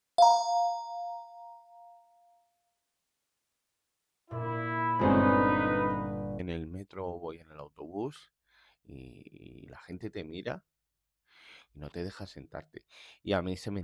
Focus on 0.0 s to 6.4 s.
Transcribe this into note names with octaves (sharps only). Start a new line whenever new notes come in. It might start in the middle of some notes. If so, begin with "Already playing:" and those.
F5 A#5
A#2 E4
G1 G#3 C4 C#4 D#4 F4 B4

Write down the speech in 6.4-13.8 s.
en el metro o voy en el autobús y, la gente te mira y no te deja sentarte. Y a mí se me